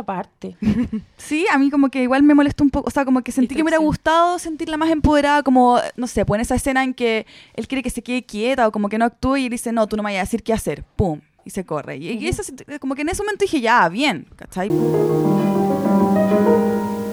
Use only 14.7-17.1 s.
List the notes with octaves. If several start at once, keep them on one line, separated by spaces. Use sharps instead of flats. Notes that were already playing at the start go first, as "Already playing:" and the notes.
Already playing: D#3 F4
A#3
G#4
D#3
G3
G3
G4
C#4
G3
G3
D#5
G#3
A#4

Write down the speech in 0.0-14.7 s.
parte. Sí, a mí como que igual me molestó un poco, o sea, como que sentí que me hubiera gustado sentirla más empoderada, como, no sé, pues en esa escena en que él quiere que se quede quieta o como que no actúe y él dice, no, tú no me vayas a decir qué hacer, pum, y se corre. Y, y eso, como que en ese momento dije, ya, bien, ¿cachai?